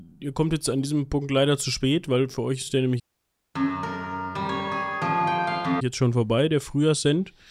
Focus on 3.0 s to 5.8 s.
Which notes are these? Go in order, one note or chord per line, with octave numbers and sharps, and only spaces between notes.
F#2
A#4
G3
C#5
G#4
F3
G5
F5
F2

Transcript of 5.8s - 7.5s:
jetzt schon vorbei, der Frühjahrssend.